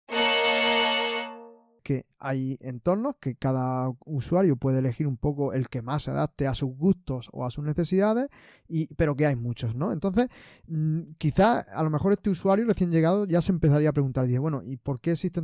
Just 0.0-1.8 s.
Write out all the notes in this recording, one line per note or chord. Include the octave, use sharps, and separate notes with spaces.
A#3 C#5 D#5 A5 F#6 C#7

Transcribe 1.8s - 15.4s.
que hay entornos que cada usuario puede elegir un poco el que más se adapte a sus gustos o a sus necesidades, y, pero que hay muchos, ¿no? Entonces, mm, quizás a lo mejor este usuario recién llegado ya se empezaría a preguntar, dice, bueno, ¿y por qué existen